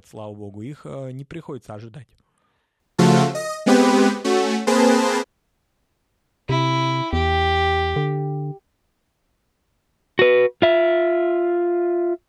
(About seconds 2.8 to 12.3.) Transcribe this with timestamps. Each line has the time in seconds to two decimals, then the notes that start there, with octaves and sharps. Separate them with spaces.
2.98 C#3 F3 A3 F4 F#4 A4
3.35 D#5
3.66 G#3 B3 C4 G4 B4
4.24 A3 C#4 F#4
4.67 A#3 C4 G#4 B4 C5 A5
6.49 C3 E4
7.13 E2 G4
7.96 D3
10.19 F#4 B4
10.62 F4 E5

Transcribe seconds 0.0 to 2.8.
слава богу, их э, не приходится ожидать.